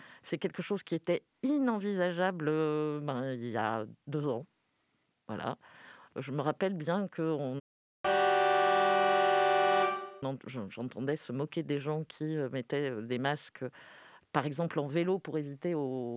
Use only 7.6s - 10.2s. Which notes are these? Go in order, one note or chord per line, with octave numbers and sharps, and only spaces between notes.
F#4 G4 D5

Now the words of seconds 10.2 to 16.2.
j'entendais se moquer des gens qui mettaient des masques par exemple en vélo pour éviter